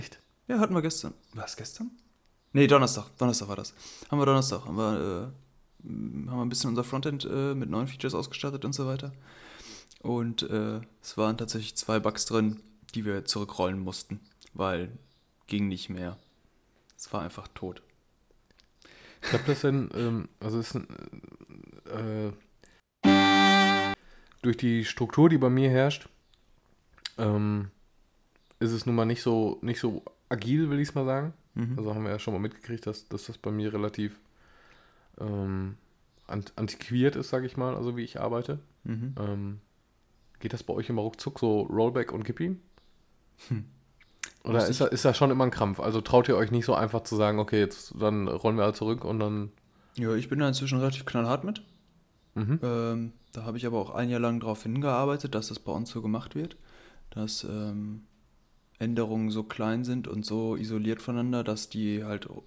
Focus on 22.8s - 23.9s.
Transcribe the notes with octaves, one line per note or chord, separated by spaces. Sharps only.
G2 D4 G4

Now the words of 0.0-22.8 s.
echt? Ja, hatten wir gestern. War es gestern? Nee, Donnerstag. Donnerstag war das. Haben wir Donnerstag. Haben wir, äh, haben wir ein bisschen unser Frontend äh, mit neuen Features ausgestattet und so weiter. Und äh, es waren tatsächlich zwei Bugs drin, die wir zurückrollen mussten, weil ging nicht mehr. Es war einfach tot. Ich habe das denn, ähm, also ist äh,